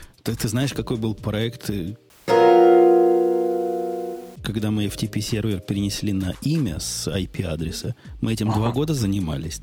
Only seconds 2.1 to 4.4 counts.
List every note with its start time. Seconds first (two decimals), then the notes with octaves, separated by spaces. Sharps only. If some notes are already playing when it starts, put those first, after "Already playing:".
2.28 F#3 B3 F4 A#4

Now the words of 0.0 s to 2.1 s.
Ты, ты знаешь, какой был проект, э,